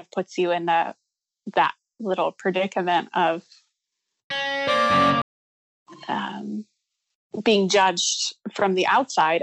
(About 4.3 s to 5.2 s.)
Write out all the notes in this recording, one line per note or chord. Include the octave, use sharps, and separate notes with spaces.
C#4
A#3 C5 D5
F#2 C#3